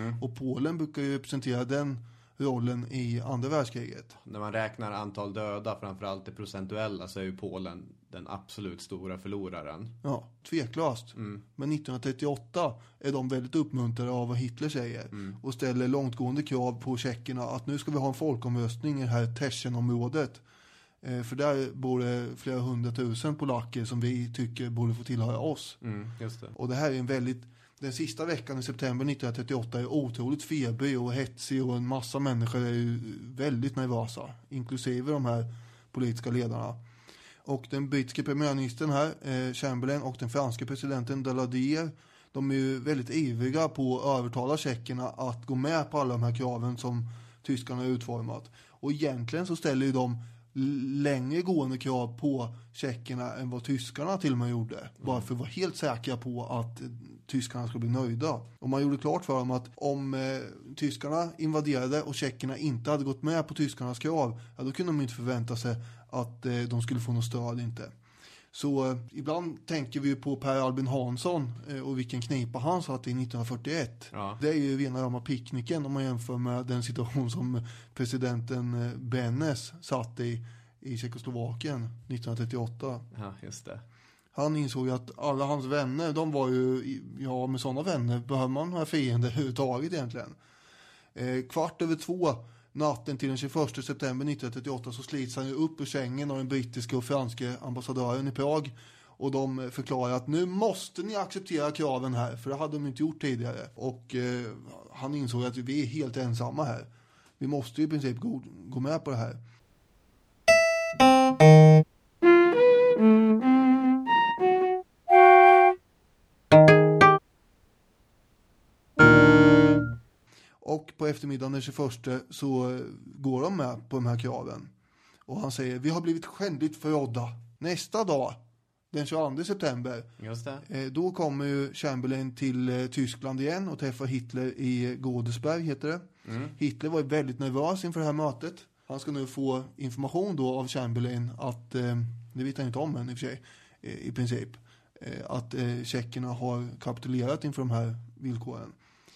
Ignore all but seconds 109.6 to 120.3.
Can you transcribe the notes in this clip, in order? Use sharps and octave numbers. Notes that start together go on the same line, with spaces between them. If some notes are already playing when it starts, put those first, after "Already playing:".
E5
C4
D#3
F4
B4
A3
C4
A#5
F#4
F#4 F5 G5
D#3
G#4
G4
D2 A#2 D#3 D4 F6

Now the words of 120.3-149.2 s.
Och på eftermiddagen den 21 så eh, går de med på de här kraven. Och han säger, vi har blivit skändligt förrådda. Nästa dag, den 22 september, eh, då kommer ju Chamberlain till eh, Tyskland igen och träffar Hitler i Godesberg, heter det. Mm. Hitler var ju väldigt nervös inför det här mötet. Han ska nu få information då av Chamberlain att, eh, det vet han inte om än i och för sig, i princip, att tjeckerna har kapitulerat inför de här villkoren.